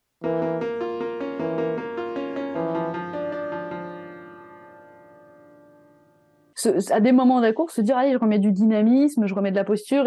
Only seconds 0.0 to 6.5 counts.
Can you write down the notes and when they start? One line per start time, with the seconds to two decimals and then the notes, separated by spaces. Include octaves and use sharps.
0.23 E3 A#3
0.42 A#3
0.61 A#3
0.81 F4
1.01 A#3
1.20 C#4
1.39 E3 A#3
1.58 A#3
1.78 A#3
1.97 F4
2.16 C#4
2.36 C#4
2.55 E3 F3
2.75 F3
2.94 F3
3.13 D4
3.32 D4
3.52 F3
3.71 F3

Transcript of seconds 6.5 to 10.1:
à des moments de la course, se dire allez, je remets du dynamisme, je remets de la posture.